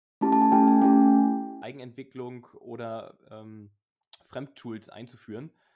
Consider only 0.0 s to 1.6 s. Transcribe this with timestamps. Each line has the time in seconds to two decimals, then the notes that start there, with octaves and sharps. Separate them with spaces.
0.21 A3 C#4 E4 G4 A5
0.32 A5
0.42 G#5
0.52 A3 C#4 E4 G4 G5
0.68 G#5
0.82 A3 C#4 E4 G4 G5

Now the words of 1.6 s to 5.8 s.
Eigenentwicklung oder ähm, Fremdtools einzuführen.